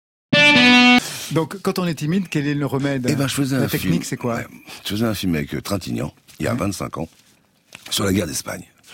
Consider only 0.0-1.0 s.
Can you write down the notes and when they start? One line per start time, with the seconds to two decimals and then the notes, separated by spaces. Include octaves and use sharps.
0.34 D4
0.55 B3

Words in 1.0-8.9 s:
Donc, quand on est timide, quel est le remède Eh ben, je faisais La un technique, film. c'est quoi Ouais. Je faisais un film avec euh, Trintignant, il y a 25 ans, sur la guerre d'Espagne.